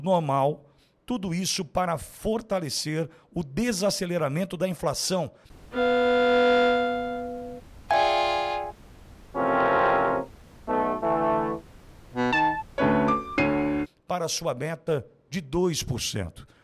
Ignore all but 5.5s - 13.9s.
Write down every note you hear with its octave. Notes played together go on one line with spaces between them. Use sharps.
B3 F5
F4 G#4 D5 E5 G5 G#5
A1 C3 F3 C4 C#4 A#4
B1 B2 A3
D3 E3 A3
B2
D#3 A5
D2 A3 C#4 B4 C#5
D6
D2 D3 C#5 C7 D#7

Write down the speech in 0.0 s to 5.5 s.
normal, tudo isso para fortalecer o desaceleramento da inflação